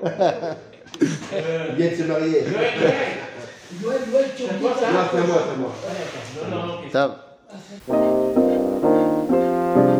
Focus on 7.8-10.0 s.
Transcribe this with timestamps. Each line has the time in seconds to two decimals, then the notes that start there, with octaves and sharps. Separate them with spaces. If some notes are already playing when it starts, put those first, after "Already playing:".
7.89 C3 A#3 D#4 G4 C5 D#5
8.36 G2 C4 F4 A#4 D#5
8.82 D#3 A#3 D4 F4 C5
9.29 F3 C4 G4 C5
9.75 C3 G3 D4 G#4 D5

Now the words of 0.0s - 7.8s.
Il vient de se marier. Noël, Noël, tu Non, c'est moi, c'est moi. Non.